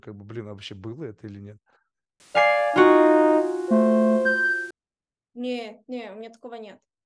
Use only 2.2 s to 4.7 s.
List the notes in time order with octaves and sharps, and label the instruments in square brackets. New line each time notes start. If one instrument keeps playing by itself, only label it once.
[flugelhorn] D5 [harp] F5 G#5 C7
[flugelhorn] D#4 [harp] F4 F#4
[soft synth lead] A3 [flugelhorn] C5
[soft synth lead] G6